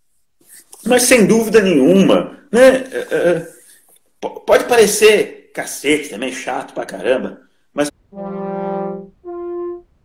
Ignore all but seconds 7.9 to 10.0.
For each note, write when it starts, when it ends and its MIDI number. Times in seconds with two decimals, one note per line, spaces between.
8.15 9.05 53
8.15 9.05 55
9.25 9.74 65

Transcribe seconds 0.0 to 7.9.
Mas sem dúvida nenhuma. Né? É, é, pode parecer cacete também, chato pra caramba, mas,